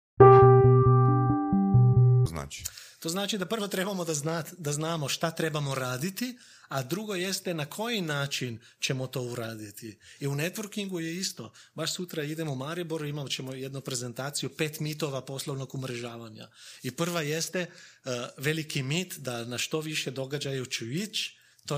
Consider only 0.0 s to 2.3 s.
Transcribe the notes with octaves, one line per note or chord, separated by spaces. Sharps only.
B2 G4
B2
B2
B2
D4
D4
G3
B2
B2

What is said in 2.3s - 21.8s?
znači? To znači da prvo trebamo da, znat, da znamo šta trebamo raditi, a drugo jeste na koji način ćemo to uraditi. I u networkingu je isto. Baš sutra idemo u Maribor, imat ćemo jednu prezentaciju pet mitova poslovnog umrežavanja. I prva jeste uh, veliki mit da na što više događaju ću ići, to,